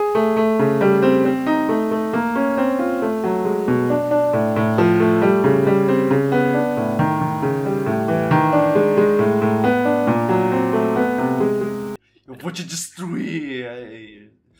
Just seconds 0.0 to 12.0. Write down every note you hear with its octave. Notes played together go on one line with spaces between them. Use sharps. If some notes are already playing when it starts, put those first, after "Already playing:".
Already playing: G#4
A3
A3
C#3
G3
C4
C4
D#4
A3
A3
A#3
C#4
C4
F4
A3
F#3
G#3
B2
D4
D4
A2
A2
F3
A3
G3
C#3
G3
C4
C#3
B3
D4
A2
D#3
D#3
C#3
G3
A2
E3
D#3
D4
G#3
G#3
A2
A2
B3
D4
A#2
F#3
C4
A3
B3
C3
G#3
G#3